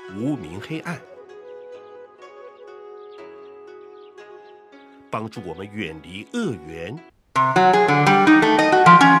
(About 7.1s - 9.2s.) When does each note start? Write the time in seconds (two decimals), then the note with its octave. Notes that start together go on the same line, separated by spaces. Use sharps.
7.35 C3
7.56 F#3
7.73 G#4
7.88 D3
8.06 G3
8.27 D#4
8.42 A3
8.59 D#5
8.72 F#4
8.86 F3
9.01 C#4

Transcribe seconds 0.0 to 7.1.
无明黑暗，帮助我们远离恶缘